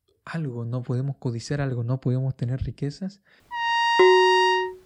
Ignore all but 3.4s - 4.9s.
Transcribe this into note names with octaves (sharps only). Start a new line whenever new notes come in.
A#5
F#4